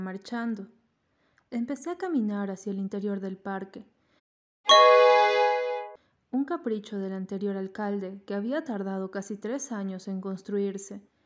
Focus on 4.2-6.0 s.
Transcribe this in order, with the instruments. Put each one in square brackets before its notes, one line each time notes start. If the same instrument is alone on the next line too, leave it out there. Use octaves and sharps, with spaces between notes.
[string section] G#4 B4 [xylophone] D#5 C#6